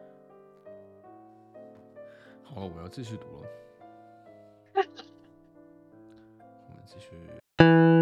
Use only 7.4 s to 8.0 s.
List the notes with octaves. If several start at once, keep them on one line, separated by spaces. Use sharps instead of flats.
E3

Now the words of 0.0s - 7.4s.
好了，我要继续读了。我们继续